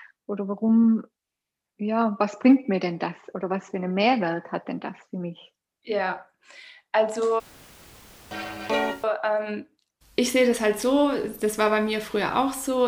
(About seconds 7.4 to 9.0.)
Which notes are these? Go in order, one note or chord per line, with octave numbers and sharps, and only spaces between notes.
G2
A3 C#4 F#4 A#4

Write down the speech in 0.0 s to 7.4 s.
Oder warum, ja, was bringt mir denn das? Oder was für einen Mehrwert hat denn das für mich? Ja, also